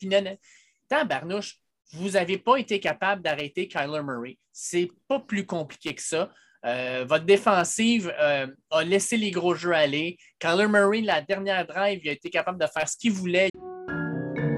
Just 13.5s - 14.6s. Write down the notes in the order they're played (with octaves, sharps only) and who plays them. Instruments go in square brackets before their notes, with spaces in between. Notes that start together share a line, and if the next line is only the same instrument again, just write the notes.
[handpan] F#4
[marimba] E3 [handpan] A#3 D4 [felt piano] F6 G#6
[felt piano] C3
[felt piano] G1 A#4 A6 [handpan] F3 C#4 [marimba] A#3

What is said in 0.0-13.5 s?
Puis Barnouche, vous n'avez pas été capable d'arrêter Kyler Murray. C'est pas plus compliqué que ça. Euh, votre défensive euh, a laissé les gros jeux aller. Kyler Murray, la dernière drive, il a été capable de faire ce qu'il voulait.